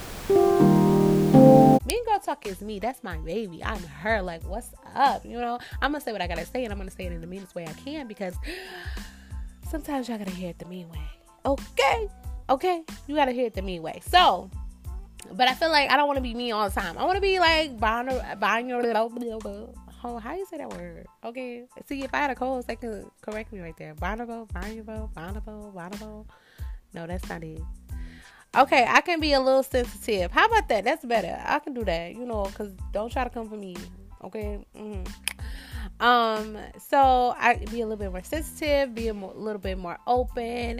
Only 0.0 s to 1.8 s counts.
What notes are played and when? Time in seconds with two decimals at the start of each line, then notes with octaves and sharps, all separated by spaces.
0.30 G4
0.36 F4
0.60 D#3 G3 A#3 D#4
1.34 D3 A3 C4